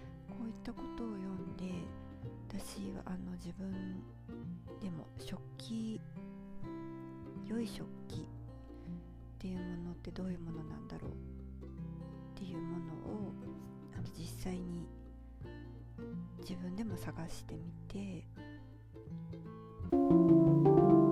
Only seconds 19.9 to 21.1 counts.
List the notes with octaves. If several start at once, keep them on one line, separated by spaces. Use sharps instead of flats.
C#4 F4
F3 E4
D3 E4
D3
D4 G4
F4
G3
E4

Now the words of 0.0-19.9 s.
こういったことを読んで私はあの自分でも食器良い食器っていうものってどういうものなんだろうっていうものをあの実際に自分でも探してみて